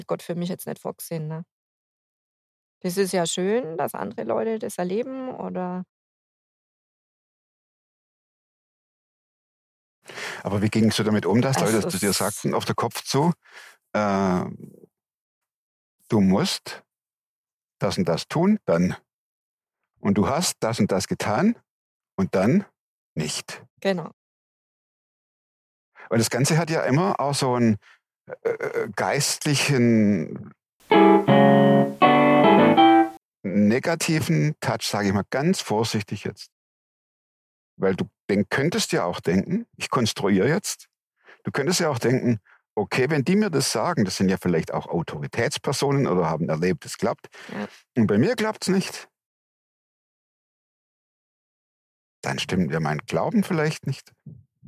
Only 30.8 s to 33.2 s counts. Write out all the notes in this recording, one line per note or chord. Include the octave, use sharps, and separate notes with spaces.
G3 E4 G#4 A4
C#3 F#3 G#3
D3 B3 D4 F#4
G#2 G3 E4 G#4 A4
A2 E3 B3 D4 A4
E4 G5